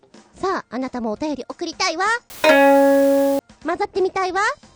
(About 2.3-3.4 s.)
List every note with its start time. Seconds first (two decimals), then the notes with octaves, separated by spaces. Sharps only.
2.44 D#4
2.49 C#4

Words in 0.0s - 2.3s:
さあ、あなたもお便り送りたいわ。